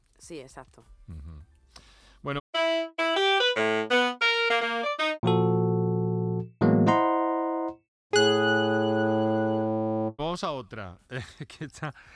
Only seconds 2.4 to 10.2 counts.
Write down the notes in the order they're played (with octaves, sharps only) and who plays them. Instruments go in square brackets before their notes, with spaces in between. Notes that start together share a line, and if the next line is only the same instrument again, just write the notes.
[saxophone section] E4
E4
G4
B4
A2
B3
A#4
A#3
A#3
D5
D#4
[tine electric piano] A#2 F3 F#4 A4
A2 E3 F#3 G#3 A#3 B3
E4 C5 D#5 F#5 A#5 C6
[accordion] A2 [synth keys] G#4 F#6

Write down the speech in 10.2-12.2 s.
vamos a otra, que está,